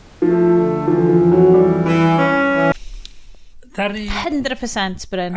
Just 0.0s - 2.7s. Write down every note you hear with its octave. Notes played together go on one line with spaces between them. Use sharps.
F3 A3
D3
E3 F3
F3
F2
F#3
E3 G3
E3
C#4
E3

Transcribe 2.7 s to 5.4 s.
Dari... 100% Bryn.